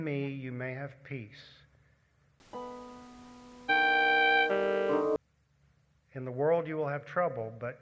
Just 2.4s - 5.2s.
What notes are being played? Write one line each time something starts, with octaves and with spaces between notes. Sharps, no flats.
B3 B5
D#3 G5
G3 A4
D3 D#3 D#4